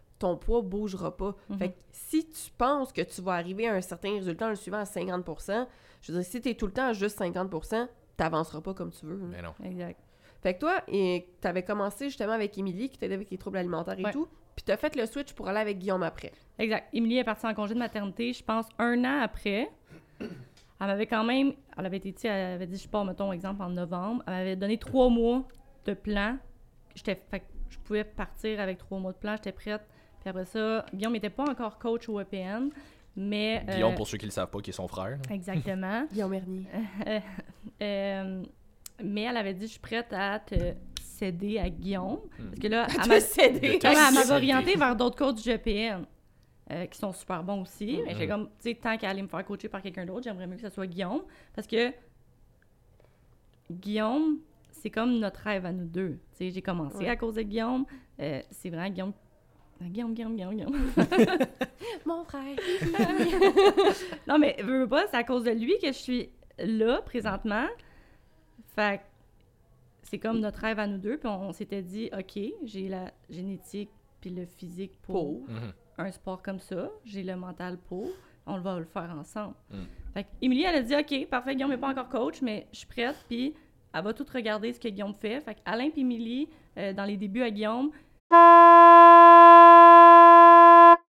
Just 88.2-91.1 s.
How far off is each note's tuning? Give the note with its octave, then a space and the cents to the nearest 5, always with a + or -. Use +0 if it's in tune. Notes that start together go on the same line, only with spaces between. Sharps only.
F4 -45